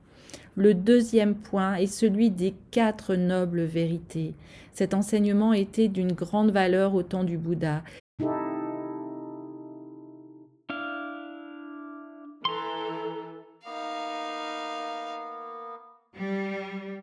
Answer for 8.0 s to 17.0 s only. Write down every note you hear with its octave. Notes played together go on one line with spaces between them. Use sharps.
C3 D#4 E4 G4 A4
D4 E4 F5
E3 A4 A#5 C6
A#3 B3 D#4 F5
G3